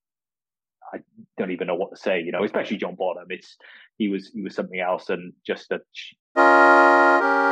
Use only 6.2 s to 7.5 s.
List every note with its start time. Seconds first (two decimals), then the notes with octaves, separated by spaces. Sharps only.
6.36 C#4 F4 A#4 D#5
7.19 C#4 G4 A#4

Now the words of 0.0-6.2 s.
I don't even know what to say, you know, especially John Bonham. It's he was he was something else and just a